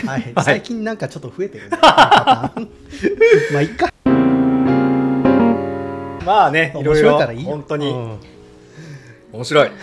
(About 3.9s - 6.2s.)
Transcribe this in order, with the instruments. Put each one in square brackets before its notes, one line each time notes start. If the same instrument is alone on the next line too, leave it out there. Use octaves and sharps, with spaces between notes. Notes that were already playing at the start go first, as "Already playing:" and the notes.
[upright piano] E2 C#3 G3 A#3 E4 [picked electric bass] C4
[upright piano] C#3 G3 A#3 F4 G#4
[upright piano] G2 G3 C#4 F4 G#4 [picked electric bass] C4
[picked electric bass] A#3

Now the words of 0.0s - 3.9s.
はい、最近なんかちょっと増えてるね。まあいっか。